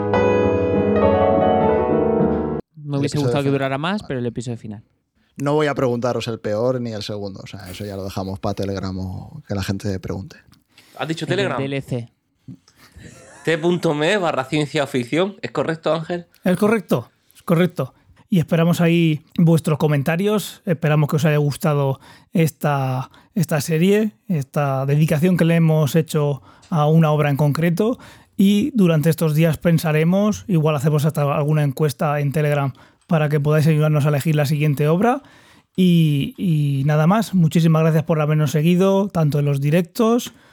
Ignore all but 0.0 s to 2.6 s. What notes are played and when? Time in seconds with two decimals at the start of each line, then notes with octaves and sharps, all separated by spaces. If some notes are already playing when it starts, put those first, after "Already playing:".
Already playing: G#2 G#4 B4
0.13 F#3 C#4 G#4 B4
0.43 F#2
0.72 D#3 G#3
0.96 D#5
1.01 F#2 A4 C#5
1.14 F#5
1.21 C#5 E5
1.31 D#3 F#3 A3
1.41 D#5 F#5
1.60 D#2 A4
1.69 B4
1.78 F#4 A4
1.89 D#3 A3 D#4
2.20 D#2